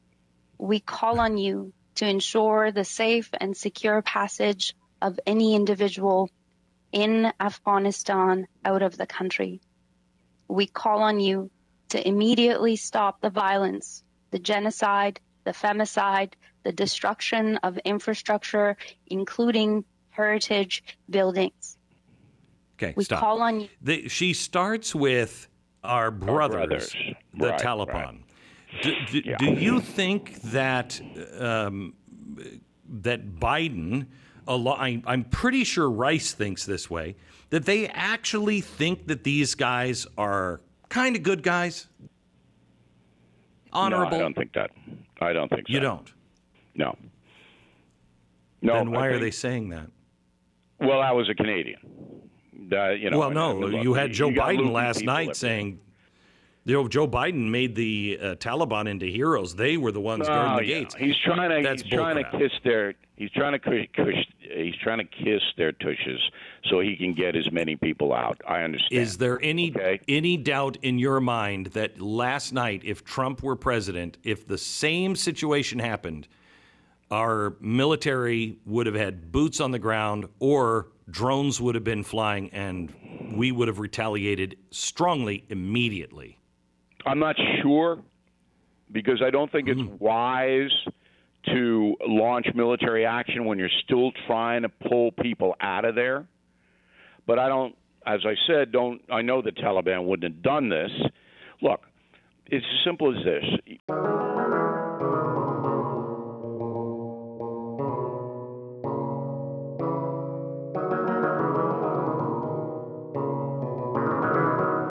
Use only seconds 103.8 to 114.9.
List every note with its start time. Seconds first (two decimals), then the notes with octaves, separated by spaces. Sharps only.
103.89 D#3 F#3
104.04 E3 G#3
104.20 G#3 B3
104.37 F#3 A#3
104.52 E3 G#3
105.00 C#3 E3
105.12 B2 D#3
105.25 B2
105.36 A#2 C#3
105.48 A#2 C#3
105.64 A#2 C#3
105.80 B2
105.97 A#2
106.43 A#2
106.60 A#2
106.75 A#2
107.40 A#2
107.79 C#3
107.88 B2
108.84 A#2 C#3
109.79 C#3 E3
110.75 D#3 F#3
110.91 F#3 A#3
111.07 F#3 A#3
111.23 D#3 F#3
111.39 C#3 E3
111.55 E3 G#3
111.71 F#3 A#3
111.82 D#3 F#3
111.95 C#3 E3
112.06 B2 D#3
112.19 A#2 C#3
112.43 B2 D#3
113.15 A#2 C#3
113.62 B2
113.78 B2
113.95 A#2 C#3
114.06 D#3
114.11 C#3 E3
114.22 D#3 F#3
114.34 C#3 E3
114.46 B2 D#3
114.59 D#3 F#3